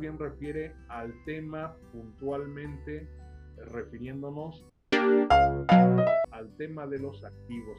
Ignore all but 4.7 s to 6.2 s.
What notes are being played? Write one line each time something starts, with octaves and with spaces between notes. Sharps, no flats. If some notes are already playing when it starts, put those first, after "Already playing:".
A#3 D4 G4
C#2 F5
B2 F#3 F5
D#5
E5